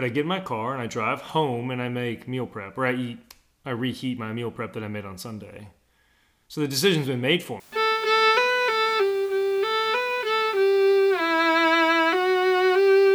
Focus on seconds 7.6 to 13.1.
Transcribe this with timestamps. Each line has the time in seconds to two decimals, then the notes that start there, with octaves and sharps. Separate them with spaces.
7.74 A4
8.06 A4
8.37 B4
8.68 A4
9.00 G4
9.31 G4
9.63 A4
9.94 B4
10.25 A4
10.56 G4
11.19 E4
12.13 F#4
12.75 G4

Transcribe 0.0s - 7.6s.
I get in my car and I drive home and I make meal prep or I eat, I reheat my meal prep that I made on Sunday. So the decision's been made for